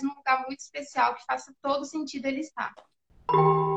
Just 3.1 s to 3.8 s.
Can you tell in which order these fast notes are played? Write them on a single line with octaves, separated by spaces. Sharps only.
B5 G4 G5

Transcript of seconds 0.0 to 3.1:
num lugar muito especial que faça todo sentido ele estar.